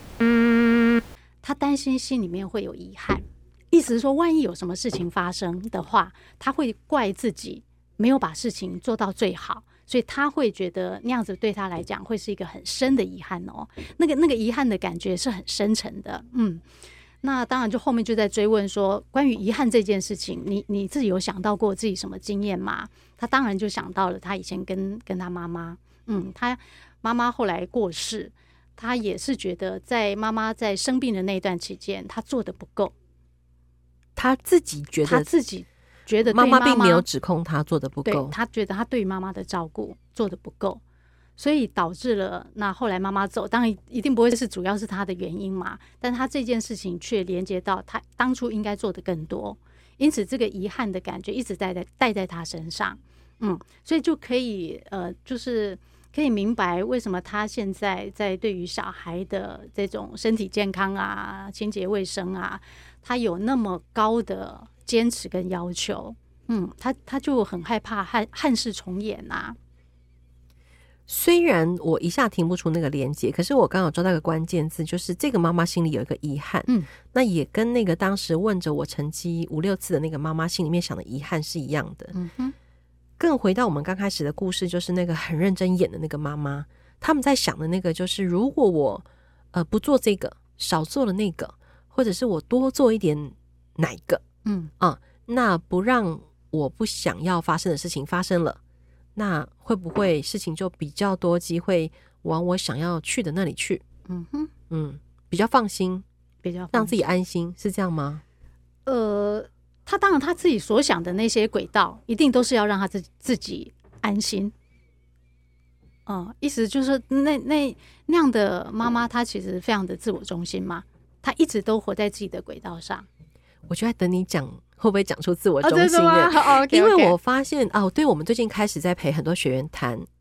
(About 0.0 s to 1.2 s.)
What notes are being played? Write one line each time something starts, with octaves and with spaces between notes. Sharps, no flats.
A#3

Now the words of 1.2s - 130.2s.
他担心心里面会有遗憾，意思是说，万一有什么事情发生的话，他会怪自己没有把事情做到最好，所以他会觉得那样子对他来讲会是一个很深的遗憾哦。那个那个遗憾的感觉是很深沉的，嗯。那当然，就后面就在追问说，关于遗憾这件事情，你你自己有想到过自己什么经验吗？他当然就想到了他以前跟跟他妈妈，嗯，他妈妈后来过世。他也是觉得，在妈妈在生病的那段期间，他做的不够。他自己觉得，他自己觉得妈妈并没有指控他做的不够。他觉得他对妈妈的照顾做的不够，所以导致了那后来妈妈走，当然一定不会是主要是他的原因嘛。但他这件事情却连接到他当初应该做的更多，因此这个遗憾的感觉一直带在带在他身上。嗯，所以就可以呃，就是。可以明白为什么他现在在对于小孩的这种身体健康啊、清洁卫生啊，他有那么高的坚持跟要求。嗯，他他就很害怕憾憾事重演呐、啊。虽然我一下听不出那个连接，可是我刚好抓到一个关键字，就是这个妈妈心里有一个遗憾。嗯，那也跟那个当时问着我成绩五六次的那个妈妈心里面想的遗憾是一样的。嗯哼。更回到我们刚开始的故事，就是那个很认真演的那个妈妈，他们在想的那个就是，如果我呃不做这个，少做了那个，或者是我多做一点哪个，嗯啊，那不让我不想要发生的事情发生了，那会不会事情就比较多机会往我想要去的那里去？嗯哼，嗯，比较放心，比较让自己安心，是这样吗？呃。他当然，他自己所想的那些轨道，一定都是要让他自自己安心。嗯，意思就是那那那样的妈妈，她其实非常的自我中心嘛，她一直都活在自己的轨道上。我就在等你讲，会不会讲出自我中心的？哦 okay, okay. 因为我发现哦，对，我们最近开始在陪很多学员谈